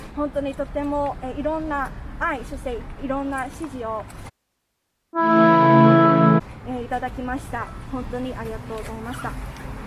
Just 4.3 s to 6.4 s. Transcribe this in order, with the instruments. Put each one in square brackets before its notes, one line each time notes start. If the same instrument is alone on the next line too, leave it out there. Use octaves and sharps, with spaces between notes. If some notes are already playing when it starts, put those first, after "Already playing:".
[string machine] C#3 E3 A3 [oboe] E4